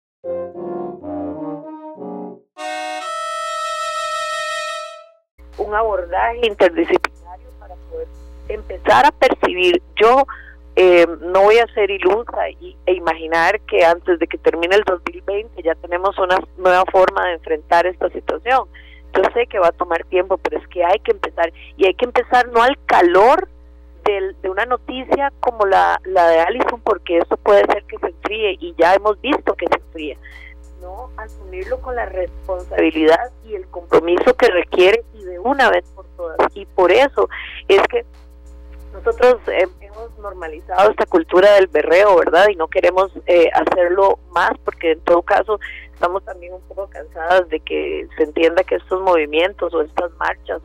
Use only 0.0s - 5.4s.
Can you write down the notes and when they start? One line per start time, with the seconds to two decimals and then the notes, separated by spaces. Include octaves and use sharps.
0.25 F#2 F4 G4 C5
0.55 D2 G#2 F#3 B3 F4
1.02 F2 D4
1.35 D#3 D4 D#4
1.64 D#4
1.98 C3 F#3 G3 A#3 D4 G#4
2.58 D#4 F#4
3.01 D#5 E5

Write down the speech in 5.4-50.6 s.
un abordaje interdisciplinario para poder empezar a percibir. Yo eh, no voy a ser ilusa y, e imaginar que antes de que termine el 2020 ya tenemos una nueva forma de enfrentar esta situación. Yo sé que va a tomar tiempo, pero es que hay que empezar y hay que empezar no al calor de una noticia como la, la de Allison, porque eso puede ser que se enfríe y ya hemos visto que se enfría, no asumirlo con la responsabilidad y el compromiso que requiere y de una vez por todas. Y por eso es que nosotros hemos normalizado esta cultura del berreo, ¿verdad? Y no queremos eh, hacerlo más porque en todo caso estamos también un poco cansadas de que se entienda que estos movimientos o estas marchas